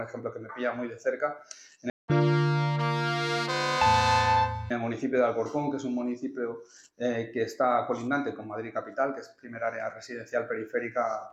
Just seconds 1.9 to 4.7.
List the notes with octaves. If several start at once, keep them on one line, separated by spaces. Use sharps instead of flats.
D3 A#3 F4 D5
A#3
G#3 B3 C5
E2 A2 A5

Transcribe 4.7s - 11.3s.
el municipio de Alcorcón, que es un municipio eh, que está colindante con Madrid Capital, que es primera área residencial periférica